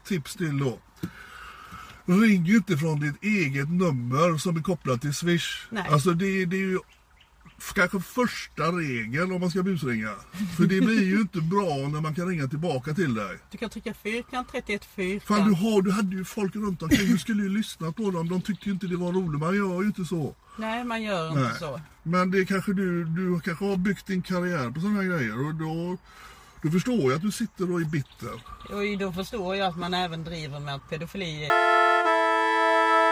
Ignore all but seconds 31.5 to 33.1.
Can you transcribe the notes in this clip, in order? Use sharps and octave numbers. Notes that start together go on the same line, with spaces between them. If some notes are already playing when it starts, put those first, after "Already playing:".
Already playing: F4 A4 E5
E4 A4 E5